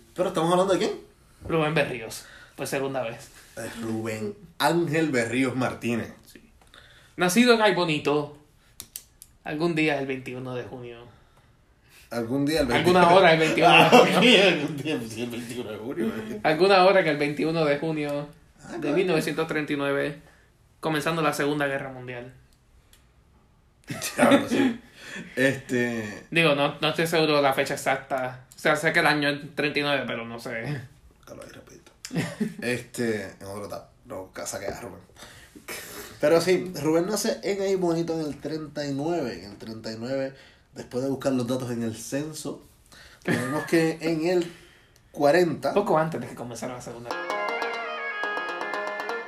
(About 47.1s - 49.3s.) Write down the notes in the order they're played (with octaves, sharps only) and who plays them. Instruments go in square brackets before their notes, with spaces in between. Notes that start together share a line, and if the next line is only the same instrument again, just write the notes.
[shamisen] F3 [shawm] G#4
[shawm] C#5
[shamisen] G#3
[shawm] F5
[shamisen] A#3 [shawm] F5
[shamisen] A#3 [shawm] G#5
[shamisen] A#3 [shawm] F5
[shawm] D#5
C#5
G#4
[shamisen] G#3
F3
F3
[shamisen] G#3 [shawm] F4
[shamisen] G#3
G#3
G#3
A#3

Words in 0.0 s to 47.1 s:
pero estamos hablando de quién? Rubén Berríos, por segunda vez. Eh, Rubén Ángel Berríos Martínez. Nacido en Ay Bonito. Algún día el 21 de junio. Algún día el 20 Alguna hora el 21 de Ah, junio. algún día sí, el 21 de junio. Alguna hora que el 21 de junio Ah, de claro. 1939, comenzando la Segunda Guerra Mundial. Diablo, sí. Este. Digo, no, no estoy seguro de la fecha exacta. O sea, sé que el año es 39, pero no sé. Búscalo ahí rapidito. Este, en otro tab. No, casa que Rubén. Pero sí, Rubén nace en ahí bonito en el 39. En el 39, después de buscar los datos en el censo, tenemos que en el 40. Poco antes de que comenzara la Segunda